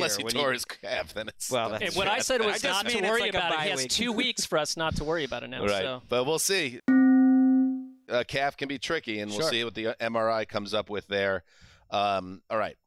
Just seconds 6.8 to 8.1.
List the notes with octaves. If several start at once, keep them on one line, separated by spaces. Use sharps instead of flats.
C4